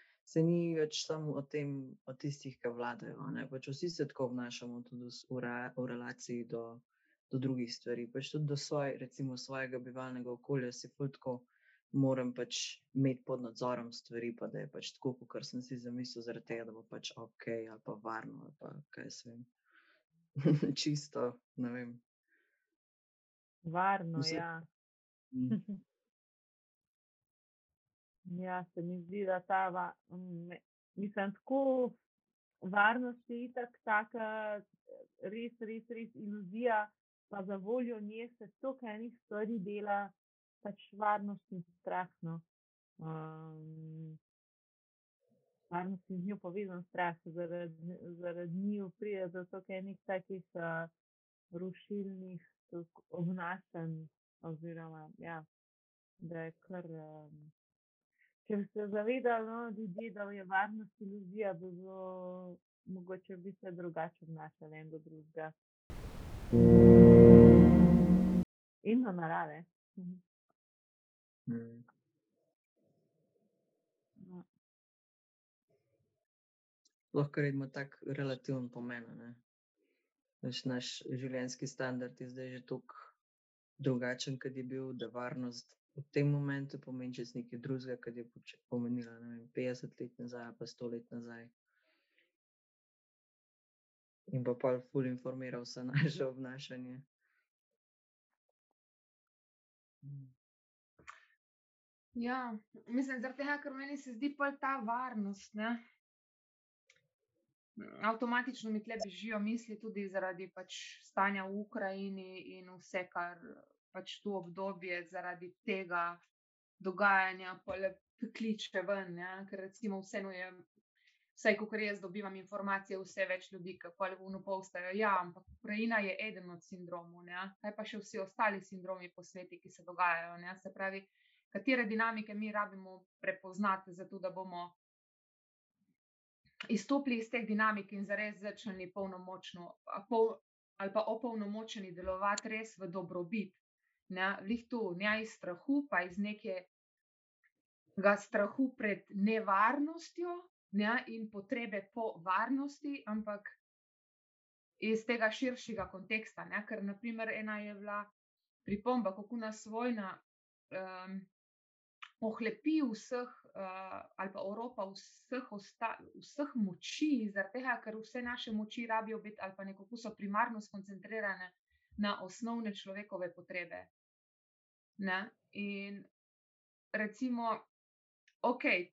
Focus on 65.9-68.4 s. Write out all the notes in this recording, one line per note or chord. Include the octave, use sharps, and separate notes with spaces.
D#2 A#2 F3 F#3